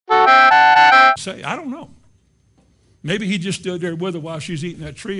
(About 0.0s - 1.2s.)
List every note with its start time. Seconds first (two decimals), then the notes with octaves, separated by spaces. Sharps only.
0.10 F#4 A4
0.26 E5 G5
0.51 F#5 A5
0.75 F#5 A5
0.91 E5 G5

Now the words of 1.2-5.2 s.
say. I don't know. Maybe he just stood there with her while she was eating that tree,